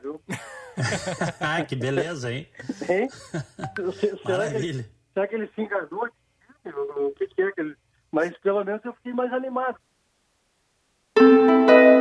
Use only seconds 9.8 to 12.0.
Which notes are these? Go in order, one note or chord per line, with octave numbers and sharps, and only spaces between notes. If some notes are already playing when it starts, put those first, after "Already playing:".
C4 A4
E4
B4 D#5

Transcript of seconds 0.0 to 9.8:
viu? ah, que beleza, hein? Hein? será, que ele, será que ele se enganou? O que, que é que ele... Mas pelo menos eu fiquei mais animado